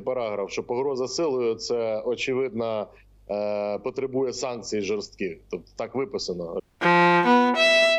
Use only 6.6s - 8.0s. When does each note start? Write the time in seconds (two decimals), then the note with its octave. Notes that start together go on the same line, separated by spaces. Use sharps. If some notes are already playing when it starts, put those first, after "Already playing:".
6.82 F3
7.26 B3
7.56 E5